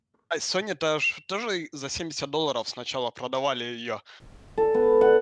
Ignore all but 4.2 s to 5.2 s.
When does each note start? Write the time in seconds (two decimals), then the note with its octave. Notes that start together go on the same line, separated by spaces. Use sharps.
4.58 A4
4.74 B3
5.01 F#5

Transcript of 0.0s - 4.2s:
а Sony тоже, тоже за 70 долларов сначала продавали ее,